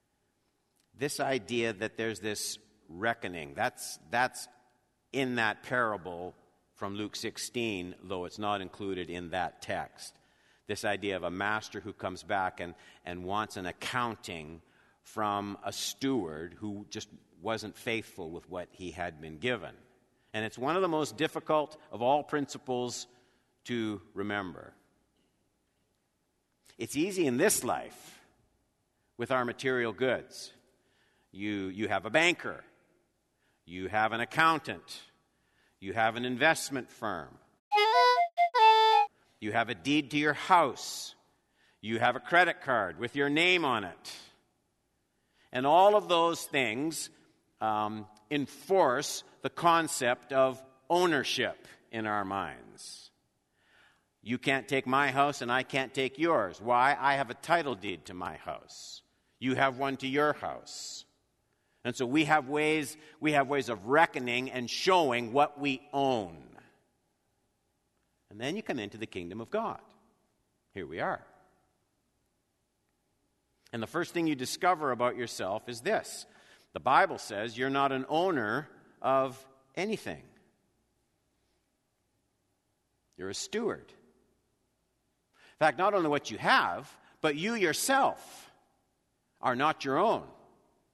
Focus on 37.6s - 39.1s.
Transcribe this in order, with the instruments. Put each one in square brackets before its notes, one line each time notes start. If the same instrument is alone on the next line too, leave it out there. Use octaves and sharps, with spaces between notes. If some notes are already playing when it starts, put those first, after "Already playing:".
[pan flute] G#5
[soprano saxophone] G#4
A4
[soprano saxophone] B4 [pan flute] F5
[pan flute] F5
F5
[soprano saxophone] B4
[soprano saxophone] A4 [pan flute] A5
[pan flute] G#5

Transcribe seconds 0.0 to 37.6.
this idea that there's this reckoning. That's, that's in that parable from Luke 16, though it's not included in that text. This idea of a master who comes back and, and wants an accounting from a steward who just wasn't faithful with what he had been given. And it's one of the most difficult of all principles to remember. It's easy in this life with our material goods. You, you have a banker you have an accountant. You have an investment firm.